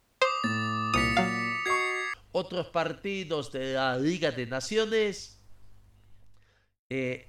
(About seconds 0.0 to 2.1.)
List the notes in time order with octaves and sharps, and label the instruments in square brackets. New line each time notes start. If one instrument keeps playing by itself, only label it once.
[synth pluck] C5 [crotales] D6 D#6
[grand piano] A2 [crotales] A6
[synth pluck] C2 D#6 [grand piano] A#2 [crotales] B6 C#7 F7
[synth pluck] F#3 F5
[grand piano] F#4 D#5 C#6 [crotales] G#6 C7 C#7